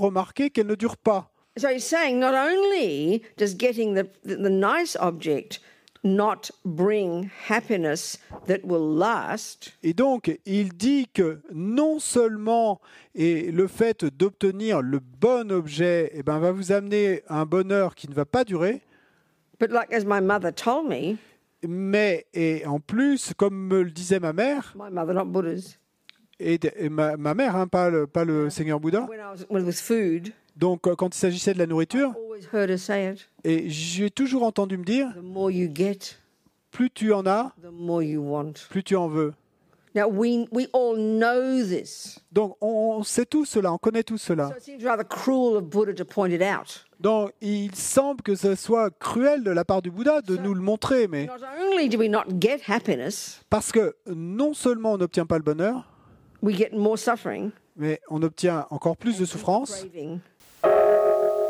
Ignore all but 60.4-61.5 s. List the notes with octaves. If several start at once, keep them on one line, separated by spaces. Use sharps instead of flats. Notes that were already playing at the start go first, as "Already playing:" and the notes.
F#4 G#4 C#5 D#5 E5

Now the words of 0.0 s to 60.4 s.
remarqué qu'elles ne durent pas? So he's saying not only does getting the, the, the nice object not bring happiness that will last, Et donc, il dit que non seulement et le fait d'obtenir le bon objet eh ben, va vous amener un bonheur qui ne va pas durer, but like as my mother told me, mais et en plus, comme me le disait ma mère, my mother, not Buddha's, et, et ma, ma mère, hein, pas, le, pas le Seigneur Bouddha, when I was when it was food, donc euh, quand il s'agissait de la nourriture, heard her say it. et j'ai toujours entendu me dire, The more you get, plus tu en as, the more you want. plus tu en veux. Now we we all know this. Donc on, sait tout cela, on connaît tout cela. So it seems rather cruel of Buddha to point it out. Donc il semble que ce soit cruel de la part du Bouddha de nous le montrer, mais Not only do we not get happiness, parce que non seulement on n'obtient pas le bonheur, we get more suffering, mais on obtient encore plus de souffrance, craving